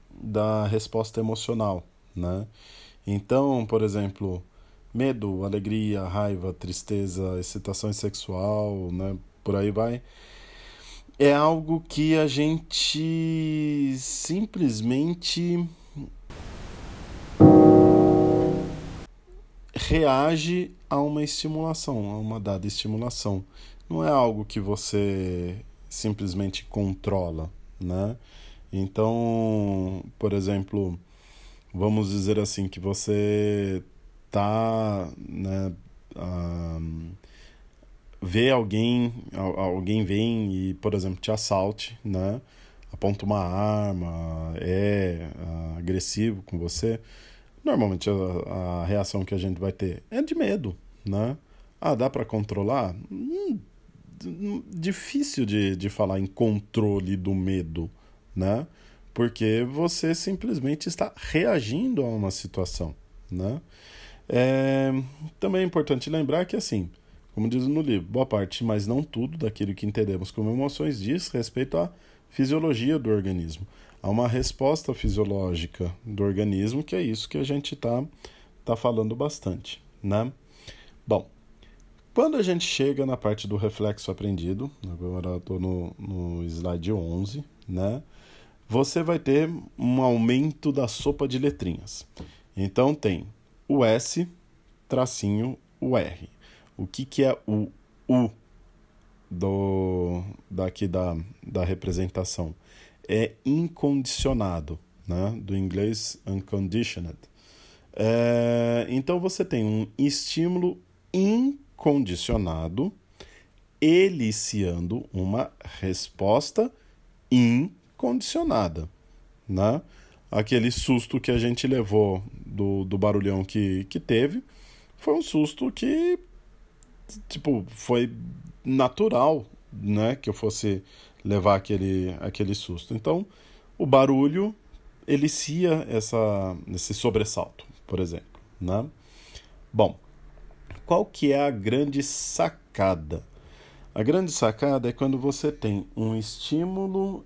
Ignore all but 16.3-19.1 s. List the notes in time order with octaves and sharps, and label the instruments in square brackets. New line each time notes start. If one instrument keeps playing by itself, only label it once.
[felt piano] A1 D#3 F#3